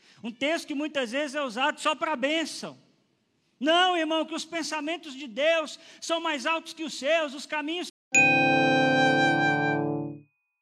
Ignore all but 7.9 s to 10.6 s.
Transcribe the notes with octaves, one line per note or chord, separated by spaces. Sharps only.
A2 D3 E3 C4 G5 D#7